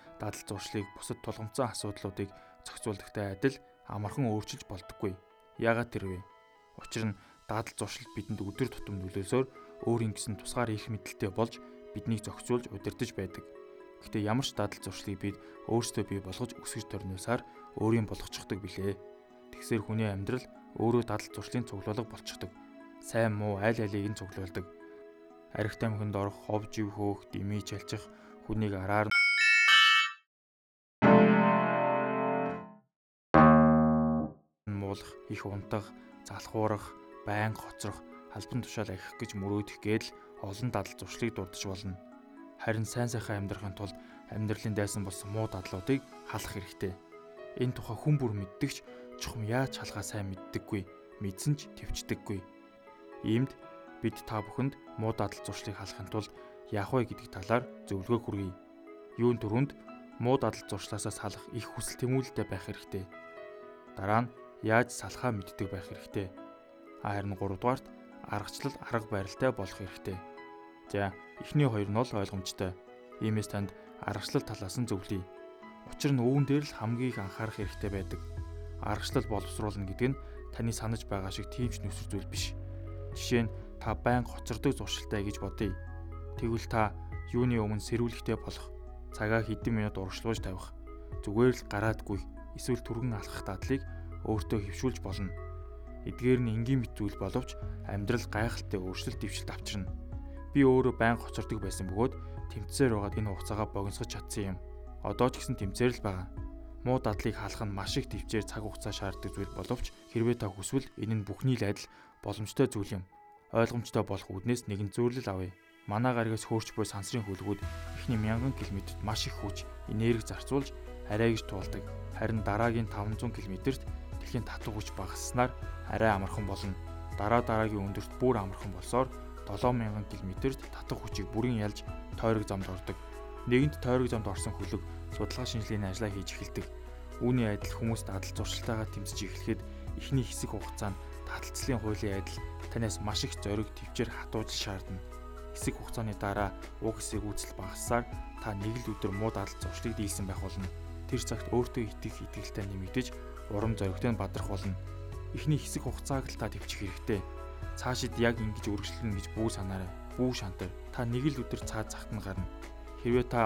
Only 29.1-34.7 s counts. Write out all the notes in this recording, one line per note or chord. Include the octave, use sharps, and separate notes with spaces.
F6 C#7
A6 A#6 E7
D6 E6 G6 A6 F#7 G7
C3 F3 G#3 A3 D4 A4
D#2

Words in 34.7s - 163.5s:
нь муулах, их унтах, залхуурах, байн хоцрох, албан тушаал ахих гэж мөрөөдөх гээл олон дадал зуршлыг дурдж болно. Харин сайн сайхан амьдрахын тулд амьдралын дайсан болсон муу дадлуудыг халах хэрэгтэй. Энэ тухай хүн бүр мэддэгч чухам яаж халахаа сайн мэддэггүй, мэдсэн ч төвчдөггүй. Иймд бид та бүхэнд муу дадал зуршлыг халахын тулд яах вэ гэдэг талаар зөвлөгөө хүргэе. Юун дөрөнд муу дадал зуршлаасаа салах их хүсэл тэмүүлэлтэй байх хэрэгтэй. Дараа нь яаж салахаа мэддэг байх хэрэгтэй. Харин 3 дугаарт аргачлал арга барилтай болох хэрэгтэй. За, эхний хоёр нь бол ойлгомжтой. Иймээс танд аргачлал талаас нь зөвлөе. Учир нь үүн дээр л хамгийн их анхаарах хэрэгтэй байдаг. Аргачлал боловсруулна гэдэг нь таны санаж байгаа шиг тийм ч нөхцөл зүйл биш. Жишээ нь та байн гоцордог зуршилтай гэж бодъё. Тэгвэл та юуны өмнө сэрүүлэгтэй болох, цагаа хэдэн минут урагшлуулж тавих, зүгээр л гараадгүй эсвэл түргэн алхах дадлыг өөртөө хөвшүүлж болно Эдгээр нь энгийн мэт зүйл боловч амьдрал гайхалтай өөрчлөлт дэвшилт авчирна. Би өөрөө байн хоцордог байсан бөгөөд тэмцээр байгаад энэ хугацаагаа богиносгож чадсан юм. Одоо ч гэсэн тэмцээр л байгаа. Муу дадлыг хаалх нь маш их төвчээр цаг хугацаа шаарддаг зүйл боловч хэрвээ та хүсвэл энэ нь бүхний л адил боломжтой зүйл юм. Ойлгомжтой болох үднээс нэгэн зөвлөл авъя. Манай гаригаас хөөрч буй сансрын хөлгүүд эхний 1000 км-т маш их хүч, энерги зарцуулж арай гэж туулдаг. Харин дараагийн 500 км-т дэлхийн татвар хүч багассанаар арай амархан болно. Дараа дараагийн өндөрт бүр амархан болсоор 7000 км-т татвар хүчийг бүрэн ялж тойрог замд ордог. Нэгэнт тойрог замд орсон хөлөг судалгаа шинжилгээний ажлаа хийж эхэлдэг. Үүний адил хүмүүс дадал зуршилтаагаа тэмцэж эхлэхэд эхний хэсэг хугацаанд таталцлын хуулийн адил танаас маш их зориг төвчээр хатууж шаардна. Хэсэг хугацааны дараа уг хэсэг үүсэл багассаар та нэг л өдөр муу дадал зуршлыг дийлсэн байх болно. Тэр цагт өөртөө итгэх итгэлтэй нэмэгдэж урам зоригтой нь бадрах болно. Эхний хэсэг хугацааг л та төвчих хэрэгтэй. Цаашид яг ингэж үргэлжлэнэ гэж бүү санаарай. Бүү шантар. Та нэг л өдөр цаад нь гарна. Хэрвээ та